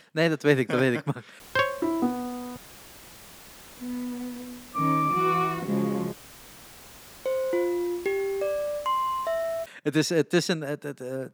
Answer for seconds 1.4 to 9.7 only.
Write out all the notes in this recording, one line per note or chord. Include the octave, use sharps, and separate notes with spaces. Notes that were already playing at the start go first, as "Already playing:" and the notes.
C5 C#5
E4
B3
B3
D#3 C#4 D6
E3 F#4
C#3 F3 G#3 F#4
C5
F4
G4
D5
C6
E5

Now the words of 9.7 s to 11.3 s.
het is, het, is een, het, het, eh,